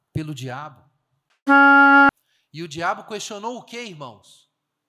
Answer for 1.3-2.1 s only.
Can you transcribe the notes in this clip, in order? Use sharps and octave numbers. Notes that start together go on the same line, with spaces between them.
C#4